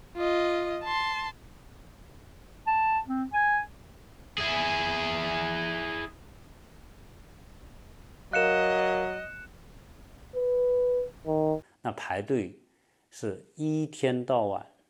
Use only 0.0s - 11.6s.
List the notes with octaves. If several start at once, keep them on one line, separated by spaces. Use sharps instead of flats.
F4 D#5
A5 C6
A5
C4
G#5
E4 G#4
F#3 A#4 D#5 F5 F#6 C#7 E7
B4
D#3